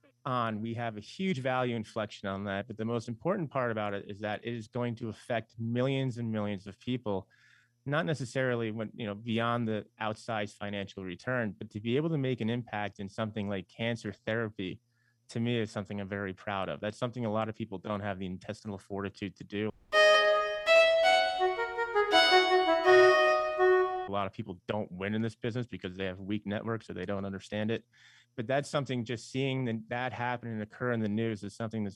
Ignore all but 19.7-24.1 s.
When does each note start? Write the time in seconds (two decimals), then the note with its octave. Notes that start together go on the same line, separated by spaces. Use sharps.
19.94 G#4 D#5
20.67 E5
21.04 F#5
21.40 F#4
21.58 A#4
21.77 A#4
21.95 G#4
22.12 E4 F#5
22.31 F#4
22.50 F#4
22.67 E4
22.86 F#4 D#5
23.59 F#4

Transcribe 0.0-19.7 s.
on, we have a huge value inflection on that. But the most important part about it is that it is going to affect millions and millions of people, not necessarily when, you know, beyond the outsized financial return, but to be able to make an impact in something like cancer therapy to me is something I'm very proud of. That's something a lot of people don't have the intestinal fortitude to do.